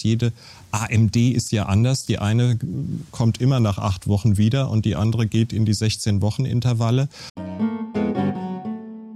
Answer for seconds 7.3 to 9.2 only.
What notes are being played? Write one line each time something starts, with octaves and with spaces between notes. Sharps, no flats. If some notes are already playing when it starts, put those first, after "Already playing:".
F#2 D#4
A3 A#3
F2 G#3 B3 E4 A4
G2 D3 G3 B3 C#4 F#4
F#3
A3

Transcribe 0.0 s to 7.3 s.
Jede AMD ist ja anders. Die eine kommt immer nach acht Wochen wieder und die andere geht in die 16 Wochen Intervalle.